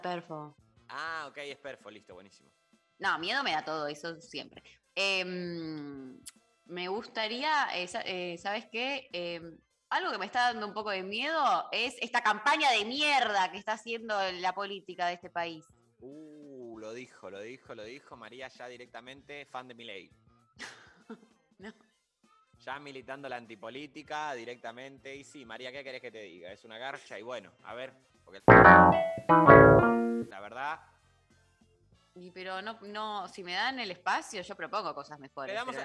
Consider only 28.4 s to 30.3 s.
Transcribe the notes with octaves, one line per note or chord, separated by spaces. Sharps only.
A#1 A2 C4 C#4
F2 F#3 D#4 D5
E5 F#5
E3 D#4 B4
A1 D2 C#3 C#4
A#3 F4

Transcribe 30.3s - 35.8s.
la verdad. Y, pero no, no, si me dan el espacio, yo propongo cosas mejores. Le damos, lo